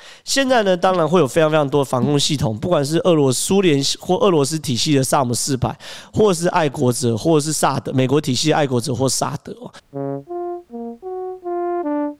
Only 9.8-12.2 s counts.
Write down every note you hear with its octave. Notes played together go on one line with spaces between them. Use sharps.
C#3
F4
A#3
F#4
F4
D4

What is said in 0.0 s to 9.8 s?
现在呢，当然会有非常非常多防空系统，不管是俄罗苏联或俄罗斯体系的萨姆四百，或是爱国者，或者是萨德，美国体系的爱国者或萨德。